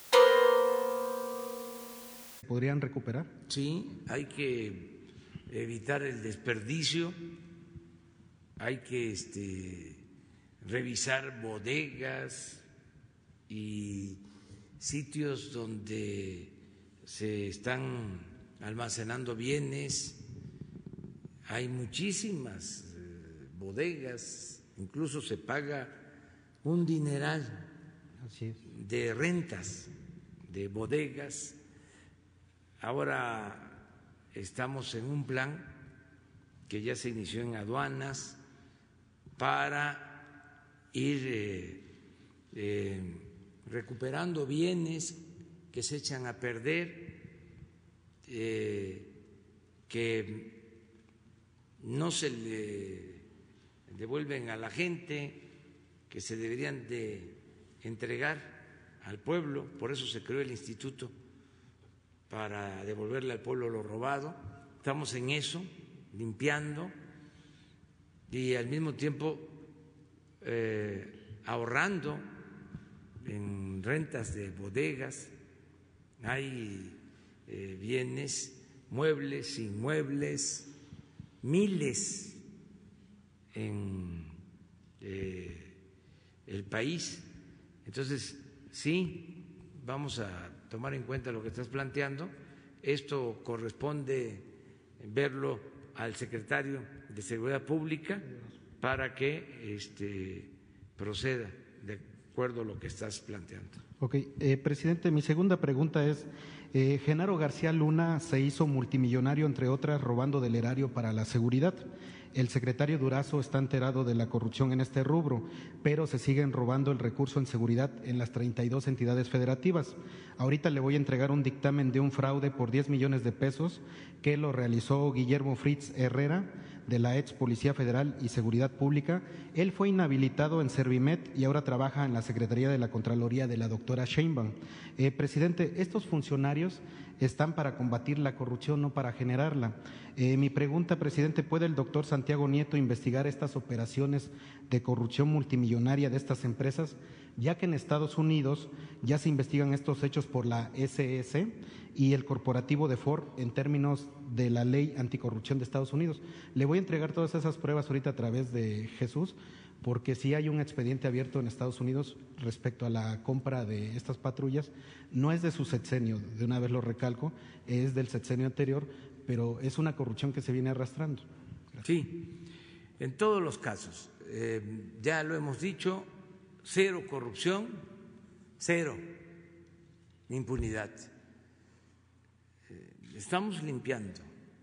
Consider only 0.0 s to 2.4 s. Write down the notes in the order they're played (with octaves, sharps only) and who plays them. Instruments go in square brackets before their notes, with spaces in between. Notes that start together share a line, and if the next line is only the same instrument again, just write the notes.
[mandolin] A#3 B3 C5 A#5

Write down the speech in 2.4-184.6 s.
podrían recuperar? Sí, hay que evitar el desperdicio, hay que este, revisar bodegas y sitios donde se están almacenando bienes. Hay muchísimas eh, bodegas, incluso se paga un dineral de rentas de bodegas. Ahora estamos en un plan que ya se inició en aduanas para ir eh, eh, recuperando bienes que se echan a perder, eh, que no se le devuelven a la gente, que se deberían de entregar al pueblo, por eso se creó el instituto para devolverle al pueblo lo robado. Estamos en eso, limpiando y al mismo tiempo eh, ahorrando en rentas de bodegas, hay eh, bienes, muebles, inmuebles, miles en eh, el país. Entonces, sí, vamos a tomar en cuenta lo que estás planteando. Esto corresponde verlo al secretario de Seguridad Pública para que este, proceda de acuerdo a lo que estás planteando. Ok, eh, presidente, mi segunda pregunta es, eh, Genaro García Luna se hizo multimillonario, entre otras, robando del erario para la seguridad. El secretario Durazo está enterado de la corrupción en este rubro, pero se siguen robando el recurso en seguridad en las 32 entidades federativas. Ahorita le voy a entregar un dictamen de un fraude por 10 millones de pesos que lo realizó Guillermo Fritz Herrera de la ex Policía Federal y Seguridad Pública. Él fue inhabilitado en Servimet y ahora trabaja en la Secretaría de la Contraloría de la doctora Sheinbaum. Eh, presidente, estos funcionarios están para combatir la corrupción, no para generarla. Eh, mi pregunta, presidente, ¿puede el doctor Santiago Nieto investigar estas operaciones de corrupción multimillonaria de estas empresas? Ya que en Estados Unidos ya se investigan estos hechos por la SS y el corporativo de Ford en términos de la ley anticorrupción de Estados Unidos. Le voy a entregar todas esas pruebas ahorita a través de Jesús porque si hay un expediente abierto en Estados Unidos respecto a la compra de estas patrullas. No es de su sexenio, de una vez lo recalco, es del sexenio anterior, pero es una corrupción que se viene arrastrando. Sí, en todos los casos. Eh, ya lo hemos dicho, cero corrupción, cero impunidad. Eh, estamos limpiando,